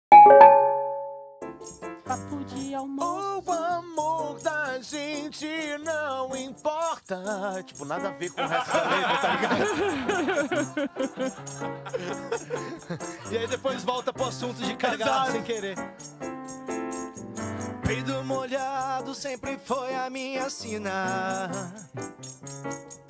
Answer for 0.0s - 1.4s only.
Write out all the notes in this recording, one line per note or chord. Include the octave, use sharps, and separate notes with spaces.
G#5
G#4 C#5
A5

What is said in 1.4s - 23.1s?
Papo de almoço. O amor da gente não importa. Tipo, nada a ver com o resto da letra, tá ligado? E aí depois volta pro assunto de cagar sem querer. Peido molhado sempre foi a minha sina.